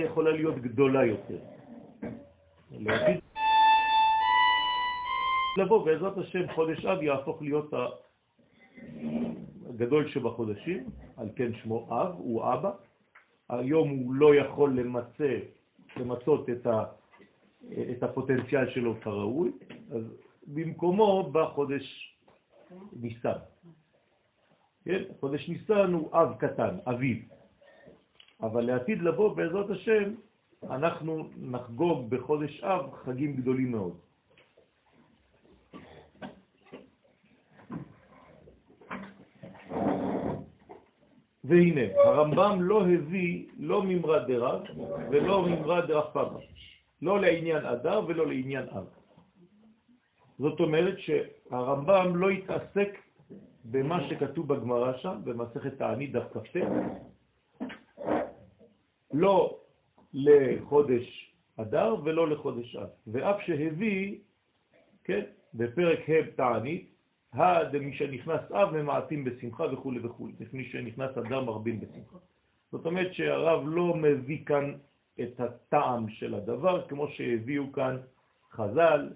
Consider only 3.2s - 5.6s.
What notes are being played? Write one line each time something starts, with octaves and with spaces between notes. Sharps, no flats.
A5
B5
C6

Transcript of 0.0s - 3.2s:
יכולה להיות גדולה יותר. לעתיד